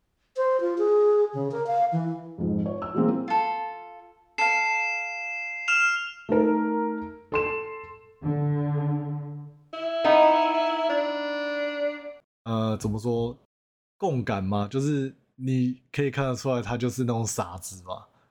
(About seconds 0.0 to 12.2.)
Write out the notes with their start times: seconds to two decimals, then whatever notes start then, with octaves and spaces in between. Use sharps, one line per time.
0.37 C5
0.61 F4
0.78 G#4
1.34 C#3
1.52 A#4
1.67 F5
1.92 E3
2.38 F2 G#2
2.66 C#5
2.82 E6
2.94 E3 F#3 G#3 A#3 C4
3.28 F4 A4
4.38 A4 F5 C7 E7
5.68 F6 E7 F7
6.29 A3 D#4 A#4
7.32 A4 C6 E7
8.21 D3
9.73 E4
10.04 B3 D#4
10.89 D4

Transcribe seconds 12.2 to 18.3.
呃怎么说共感嘛，就是你可以看得出来他就是那种傻子嘛。